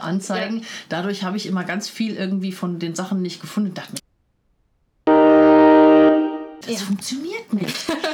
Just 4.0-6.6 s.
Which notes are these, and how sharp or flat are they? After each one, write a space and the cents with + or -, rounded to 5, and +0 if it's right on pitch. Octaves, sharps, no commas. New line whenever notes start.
D#4 +0 G4 +0 A#4 +0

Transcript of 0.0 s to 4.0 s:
anzeigen. Ja. Dadurch habe ich immer ganz viel irgendwie von den Sachen nicht gefunden und dachte mir,